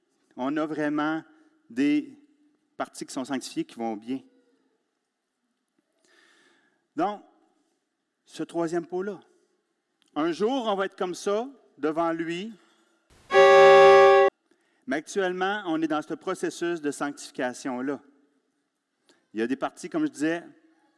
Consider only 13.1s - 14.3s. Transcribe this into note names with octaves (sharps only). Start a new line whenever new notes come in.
G4 C#5